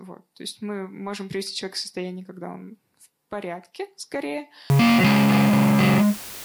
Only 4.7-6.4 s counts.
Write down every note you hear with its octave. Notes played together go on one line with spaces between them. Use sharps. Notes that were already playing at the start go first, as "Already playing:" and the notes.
Already playing: C#3
F#3 A#3
C#3 G#3
F#3
C#3
F#3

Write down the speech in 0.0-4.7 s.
Вот. То есть мы можем привести человека в состояние, когда он в порядке, скорее.